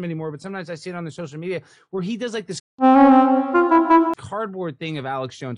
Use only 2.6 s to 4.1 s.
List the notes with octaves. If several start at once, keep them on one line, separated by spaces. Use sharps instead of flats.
C4
C#4
C4
F4
E4
E4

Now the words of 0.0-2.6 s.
anymore, but sometimes I see it on the social media where he does like this